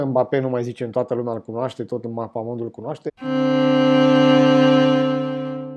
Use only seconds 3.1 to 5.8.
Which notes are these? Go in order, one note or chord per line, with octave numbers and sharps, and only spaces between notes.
D3 C4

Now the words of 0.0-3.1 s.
Mbappé nu mai zicem, toată lumea îl cunoaște, tot în mapamondul îl cunoaște.